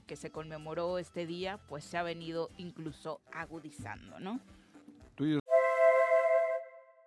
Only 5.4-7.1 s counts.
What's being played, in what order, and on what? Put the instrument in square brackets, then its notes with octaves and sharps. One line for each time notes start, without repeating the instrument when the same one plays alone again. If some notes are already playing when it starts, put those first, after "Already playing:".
[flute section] C5 E5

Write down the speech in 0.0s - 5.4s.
que se conmemoró este día, pues se ha venido incluso agudizando, ¿no? Tú y yo